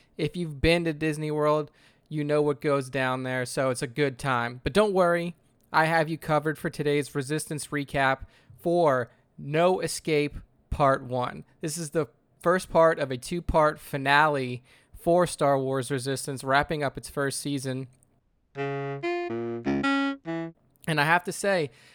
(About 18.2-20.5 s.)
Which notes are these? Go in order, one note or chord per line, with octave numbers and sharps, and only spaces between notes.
C#3
F4
A#2
C#2
C#4
E3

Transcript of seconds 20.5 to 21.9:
And I have to say,